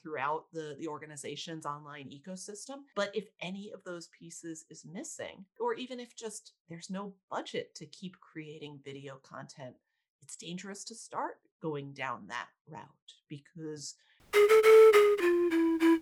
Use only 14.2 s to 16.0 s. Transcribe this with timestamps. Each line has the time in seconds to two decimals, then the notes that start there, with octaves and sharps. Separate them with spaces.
14.34 G#4
14.49 A4
14.63 A4
14.93 G#4
15.18 G#4
15.21 F4
15.51 E4
15.80 E4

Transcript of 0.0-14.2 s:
throughout the the organization's online ecosystem. But if any of those pieces is missing or even if just there's no budget to keep creating video content it's dangerous to start going down that route because